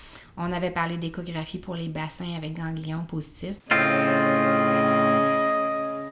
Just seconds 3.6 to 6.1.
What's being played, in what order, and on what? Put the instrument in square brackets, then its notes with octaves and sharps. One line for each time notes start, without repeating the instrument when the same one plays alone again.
[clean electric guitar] A2 C4 F4 [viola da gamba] C#3 [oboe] D#5